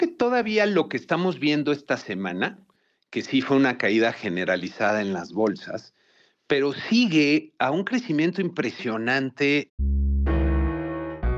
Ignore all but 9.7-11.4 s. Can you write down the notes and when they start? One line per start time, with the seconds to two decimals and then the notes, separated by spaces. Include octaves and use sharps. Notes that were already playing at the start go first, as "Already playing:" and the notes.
9.79 C#2
10.26 D#2 D#3 E3
11.23 A#1 B2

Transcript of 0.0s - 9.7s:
que todavía lo que estamos viendo esta semana, que sí fue una caída generalizada en las bolsas, pero sigue a un crecimiento impresionante